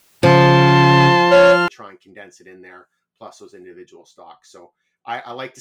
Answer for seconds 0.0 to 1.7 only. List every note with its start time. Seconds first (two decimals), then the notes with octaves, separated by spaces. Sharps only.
0.23 C#3 F3 A5 C6
1.31 C#5 F6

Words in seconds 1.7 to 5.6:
try and condense it in there, plus those individual stocks. So I, I like to